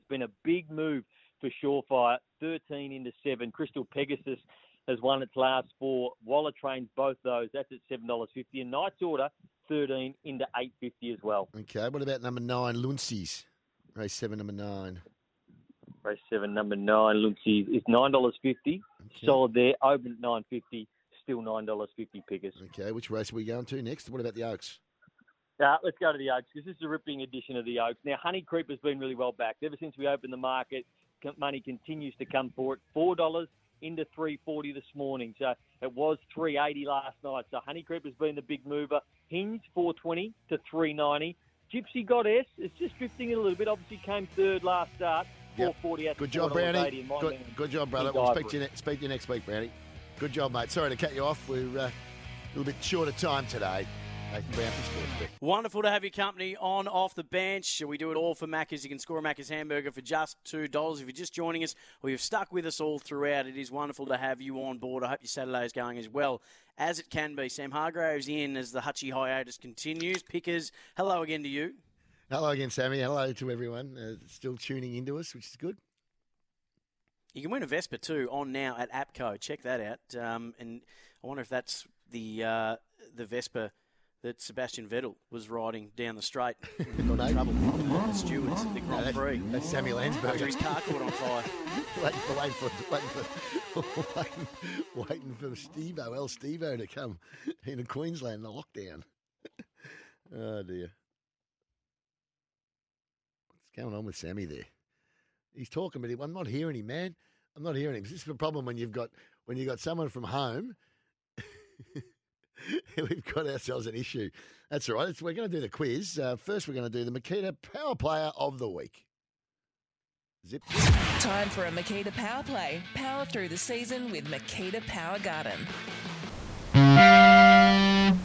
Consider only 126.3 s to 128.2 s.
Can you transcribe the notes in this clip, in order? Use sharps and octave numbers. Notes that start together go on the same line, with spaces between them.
C#3
G3 F5